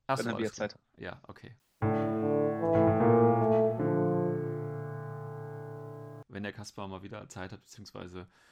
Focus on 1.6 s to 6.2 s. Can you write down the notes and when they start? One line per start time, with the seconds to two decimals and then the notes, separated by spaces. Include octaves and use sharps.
1.82 A2 D3
2.21 D3
2.61 E3
2.75 A2
2.87 A2
3.00 A#2 A#3
3.40 A3
3.78 D3 F3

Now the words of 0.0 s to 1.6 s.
Ach wenn so, er wieder Zeit hat. Ja, okay.